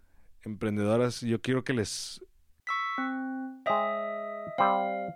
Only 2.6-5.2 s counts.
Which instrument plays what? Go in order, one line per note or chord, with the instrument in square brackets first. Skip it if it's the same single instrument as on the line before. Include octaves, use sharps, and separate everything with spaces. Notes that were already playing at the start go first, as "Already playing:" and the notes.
[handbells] C#6 E6 B6
C4
[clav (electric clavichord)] G#3 C#5 G5 [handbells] D#5 E5 D#6
[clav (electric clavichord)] G3 C4 [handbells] F5